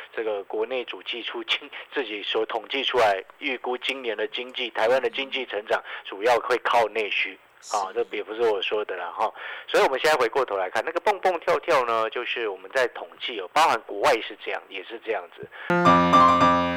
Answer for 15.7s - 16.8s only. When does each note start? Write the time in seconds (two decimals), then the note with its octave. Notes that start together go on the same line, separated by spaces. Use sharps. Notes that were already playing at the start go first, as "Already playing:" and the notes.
Already playing: F3
15.85 F2 D6
16.13 F2 D6
16.20 C6
16.28 D6
16.41 F2 D6